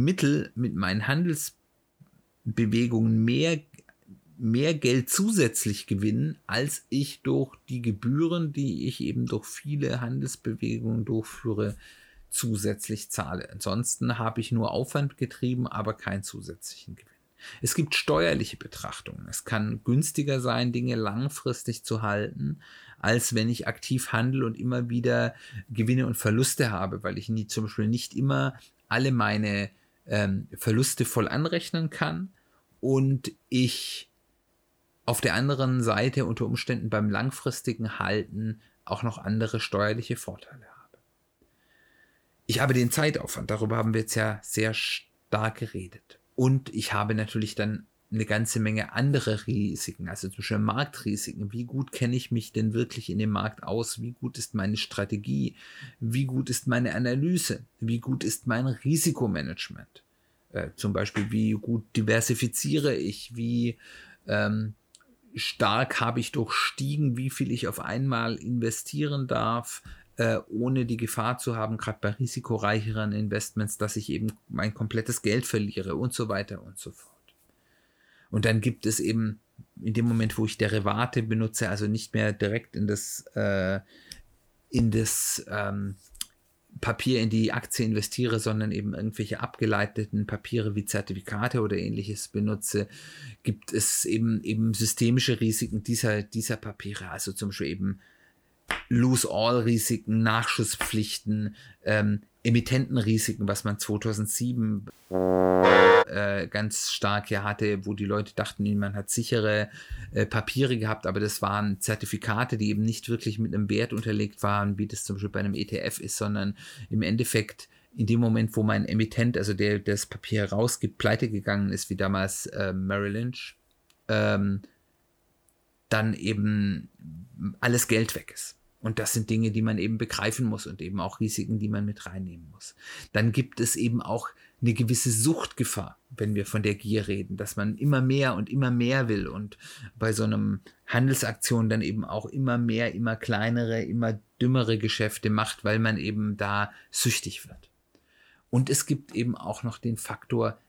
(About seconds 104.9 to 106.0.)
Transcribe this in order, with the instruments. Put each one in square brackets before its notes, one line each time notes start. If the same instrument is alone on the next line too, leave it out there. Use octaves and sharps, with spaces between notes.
[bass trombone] F#2
[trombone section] G#2 [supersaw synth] A#4 B4 A6